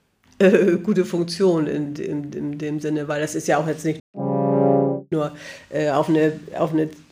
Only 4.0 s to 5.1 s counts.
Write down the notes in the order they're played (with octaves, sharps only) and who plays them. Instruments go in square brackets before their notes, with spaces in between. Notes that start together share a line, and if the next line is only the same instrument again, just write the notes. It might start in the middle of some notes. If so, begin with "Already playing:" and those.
[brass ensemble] C#3 F3 G3